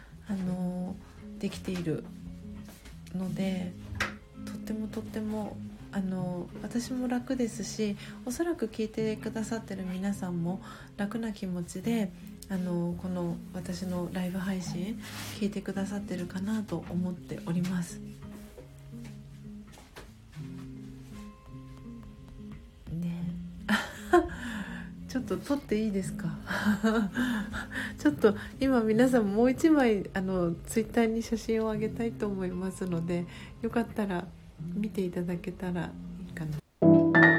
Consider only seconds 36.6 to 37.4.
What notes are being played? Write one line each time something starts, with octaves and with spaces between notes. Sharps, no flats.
G2 E3
E3 A6
A#6